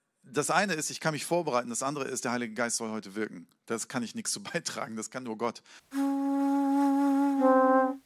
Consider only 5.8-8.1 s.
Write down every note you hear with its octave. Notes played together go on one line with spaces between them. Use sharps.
C#4
C4